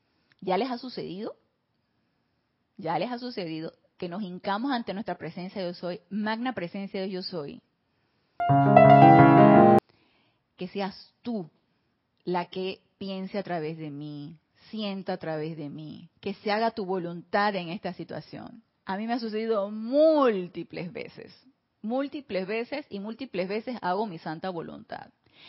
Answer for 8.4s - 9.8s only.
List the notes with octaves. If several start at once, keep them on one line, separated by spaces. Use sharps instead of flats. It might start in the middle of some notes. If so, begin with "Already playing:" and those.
Already playing: F5
C#3
G#3
E5
C#3
F5
E3 G5
C#3
G#3
A#2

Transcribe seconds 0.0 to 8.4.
¿Ya les ha sucedido? Ya les ha sucedido que nos hincamos ante nuestra presencia de yo soy, magna presencia de yo soy.